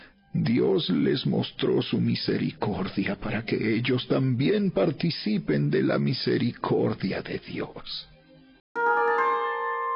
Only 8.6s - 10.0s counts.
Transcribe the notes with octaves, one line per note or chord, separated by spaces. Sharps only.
A#4
G#4
D5
A5
C5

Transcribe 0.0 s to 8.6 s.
Dios les mostró su misericordia para que ellos también participen de la misericordia de Dios.